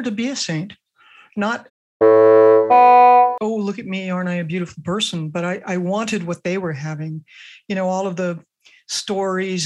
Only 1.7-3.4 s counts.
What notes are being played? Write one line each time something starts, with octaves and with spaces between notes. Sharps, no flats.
A2
B3